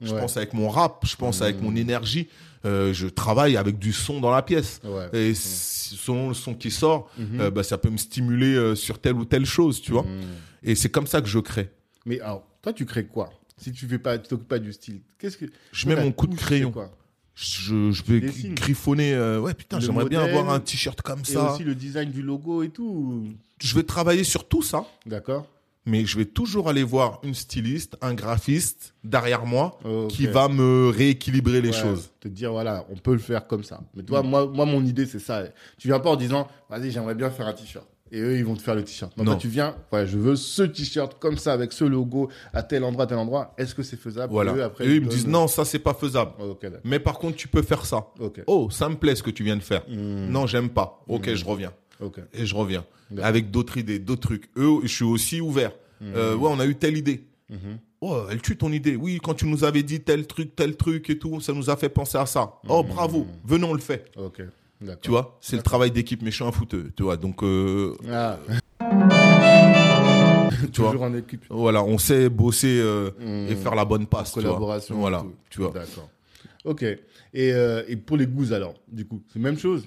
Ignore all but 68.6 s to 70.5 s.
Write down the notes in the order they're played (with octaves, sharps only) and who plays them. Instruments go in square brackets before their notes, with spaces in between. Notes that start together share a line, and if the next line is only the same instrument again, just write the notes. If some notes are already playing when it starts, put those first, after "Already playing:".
[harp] A#3
G3
F#3
[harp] C#3 E3 [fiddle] D5
[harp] E3
D3 F#3
[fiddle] E5
[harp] E3 G3
[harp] E3 G3 [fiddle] D5
[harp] C#3
E3
[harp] D3 [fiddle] D5
[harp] C#3 E3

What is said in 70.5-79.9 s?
Tu vois. toujours en équipe. voilà, on sait bosser euh, et faire la bonne passe. tu vois. Collaboration. Voilà, tout. tu vois. D'accord. Ok. Et, euh, et pour les goûts alors, du coup, c'est même chose?